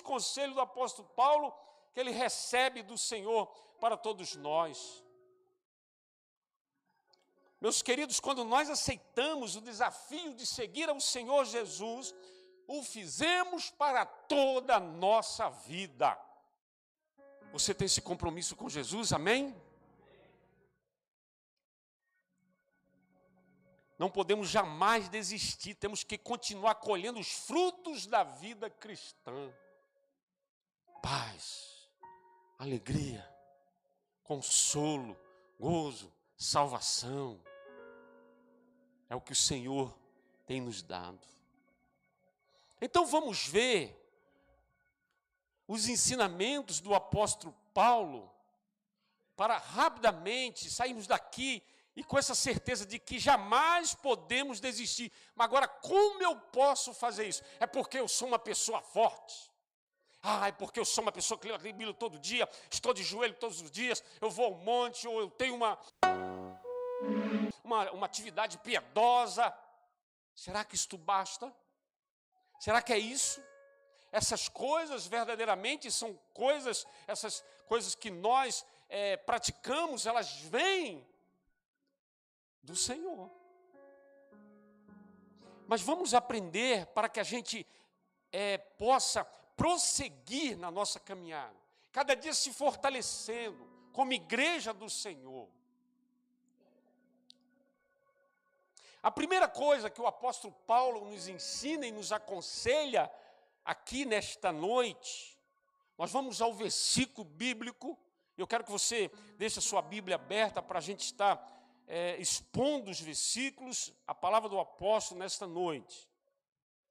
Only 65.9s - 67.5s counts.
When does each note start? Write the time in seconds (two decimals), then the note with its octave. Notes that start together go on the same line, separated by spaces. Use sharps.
66.03 F#2 F#4
66.65 B4
66.97 G#3 A3 C#4